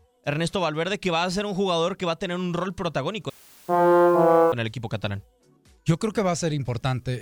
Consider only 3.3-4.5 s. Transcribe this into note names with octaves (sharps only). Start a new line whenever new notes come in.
F3
E3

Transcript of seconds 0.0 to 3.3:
Ernesto Valverde que va a ser un jugador que va a tener un rol protagónico